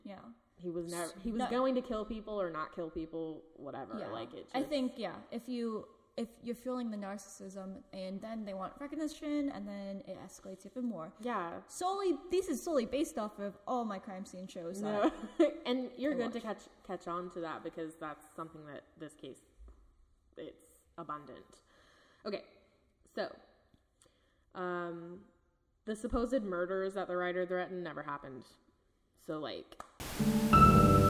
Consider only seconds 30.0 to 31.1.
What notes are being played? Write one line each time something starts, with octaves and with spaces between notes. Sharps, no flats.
D3 G#3 A3
G1 C#2 G2 D#3 F3 E6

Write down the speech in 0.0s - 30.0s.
Yeah, He was never. He was No. going to kill people or not kill people, whatever. yeah. Like it. Just, I think yeah, if you if you're feeling the narcissism and then they want recognition and then it escalates even more. Yeah. Solely, this is solely based off of all my crime scene shows. No. and you're I good to catch catch on to that because that's something that this case it's abundant. Okay, so um, the supposed murders that the writer threatened never happened, so like